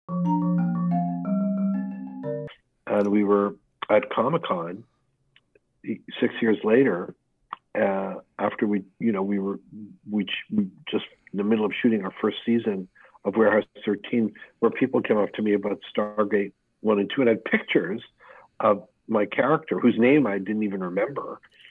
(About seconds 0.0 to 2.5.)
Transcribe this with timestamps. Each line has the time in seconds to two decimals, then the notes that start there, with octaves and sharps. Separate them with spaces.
0.09 F3
0.25 D4 A#5
0.42 F3
0.58 A#3 G5
0.75 F3
0.91 C4 F5
1.08 C4
1.25 G3
1.41 G3
1.57 G3
1.74 C4
1.91 C4
2.07 C4
2.23 D3 D5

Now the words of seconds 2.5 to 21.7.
and we were at Comic Con. Six years later, uh, after we, you know, we were we, we just in the middle of shooting our first season of Warehouse 13, where people came up to me about Stargate One and Two, and had pictures of my character, whose name I didn't even remember,